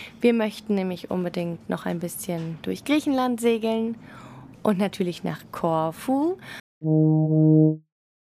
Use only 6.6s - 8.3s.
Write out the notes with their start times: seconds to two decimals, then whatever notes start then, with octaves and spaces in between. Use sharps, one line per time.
6.84 D#3
7.28 D#3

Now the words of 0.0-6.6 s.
Wir möchten nämlich unbedingt noch ein bisschen durch Griechenland segeln und natürlich nach Korfu,